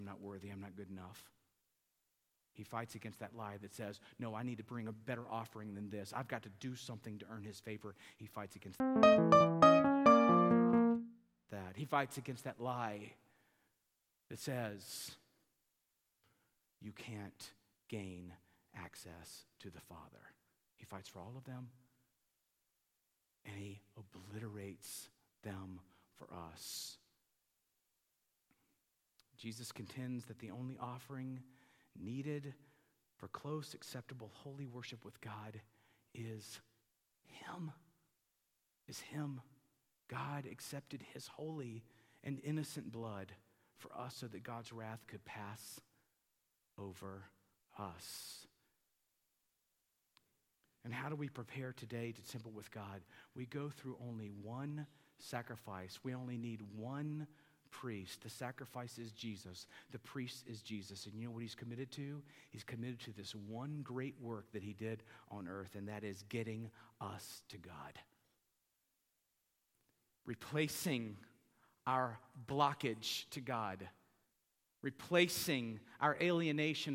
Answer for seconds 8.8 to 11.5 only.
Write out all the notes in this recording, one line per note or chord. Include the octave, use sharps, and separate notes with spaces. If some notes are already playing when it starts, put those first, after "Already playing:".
Already playing: C4
A3
D#5 D#6
E3
D5 D6
E3
C#4 D#5 D#6
C#4
A#3 D5 D6
F3
A#3
A#3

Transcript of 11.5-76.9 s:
that. He fights against that lie that says, You can't gain access to the Father. He fights for all of them, and he obliterates them for us. Jesus contends that the only offering needed for close, acceptable, holy worship with God is Him. Is Him. God accepted His holy and innocent blood for us so that God's wrath could pass over us. And how do we prepare today to temple with God? We go through only one sacrifice. We only need one priest. The sacrifice is Jesus. The priest is Jesus. And you know what he's committed to? He's committed to this one great work that he did on earth, and that is getting us to God. Replacing our blockage to God replacing our alienation